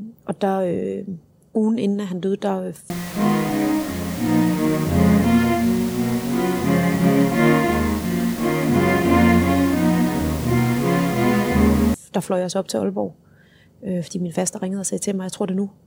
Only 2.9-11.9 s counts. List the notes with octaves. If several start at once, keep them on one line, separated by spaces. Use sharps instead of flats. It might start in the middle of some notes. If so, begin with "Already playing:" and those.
Already playing: F3
D#3 G#3 B3 F4
C#3 G#3 D#4
F2 F3 G#3 C#4
A#2 F3 B3 D#4
D#3 F#3 A#3
F2 C#3 F3 G#3
B2 A#3 F4
A#2 F#3 A#3
B2 F#3 A#3
C#3 F#3 B3 F4
F#2 C#3 F3 G#3
C#3 F3 G#3
D#3 A#3 C#4 F4
D#2 D#3 G#3
F#2 F3 A#3
D#3 A#3 C#4 F4
F#2 C#3 G#3 B3 F4
F2 F3 A#3 F4
C#3 F#3 C#4 F4
A#2 F3 B3 D#4
D#2 C#3 F#3
B2 A#3 F4
C#3 F3 B3 F4
B2 G#3 B3 F4
D#2 C#3 G#3